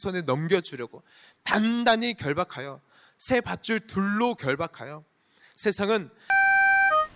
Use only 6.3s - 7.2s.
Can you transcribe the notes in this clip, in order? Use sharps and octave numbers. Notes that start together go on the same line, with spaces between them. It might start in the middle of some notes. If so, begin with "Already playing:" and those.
Already playing: G5
D#5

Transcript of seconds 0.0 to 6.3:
손에 넘겨주려고 단단히 결박하여 새 밧줄 둘로 결박하여 세상은